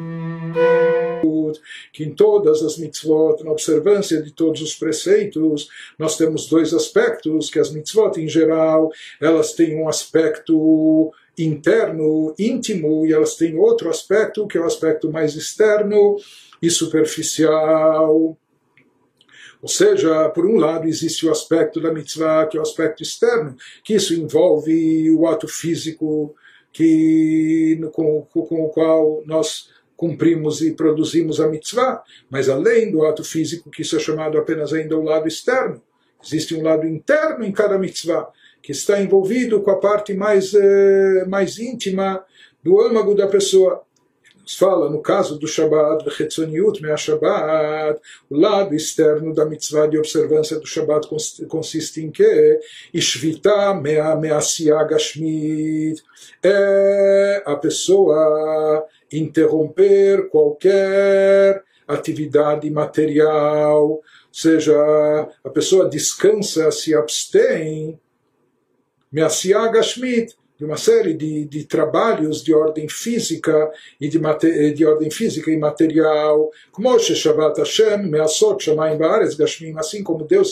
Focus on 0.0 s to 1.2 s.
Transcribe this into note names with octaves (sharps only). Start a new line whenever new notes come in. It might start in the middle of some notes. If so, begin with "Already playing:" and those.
Already playing: E3
F3 B4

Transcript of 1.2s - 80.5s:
que em todas as mitzvot, na observância de todos os preceitos, nós temos dois aspectos, que as mitzvot em geral, elas têm um aspecto interno, íntimo, e elas têm outro aspecto, que é o aspecto mais externo e superficial. Ou seja, por um lado existe o aspecto da mitzvah, que é o aspecto externo, que isso envolve o ato físico que, com, com o qual nós cumprimos e produzimos a mitzvah, mas além do ato físico, que isso é chamado apenas ainda o lado externo, existe um lado interno em cada mitzvah, que está envolvido com a parte mais, eh, mais íntima do âmago da pessoa fala no caso do Shabbat, Bechetzoniut mea Shabbat, o lado externo da mitzvah de observância do Shabbat consiste em que? Ishvita mea measia gashmit, é a pessoa interromper qualquer atividade material, ou seja, a pessoa descansa, se abstém, measia gashmit, de uma série de, de trabalhos de ordem física e de, de ordem física e material, como Shabbat Hashem, Measot Shamayim Baaretz Gashmim, assim como Deus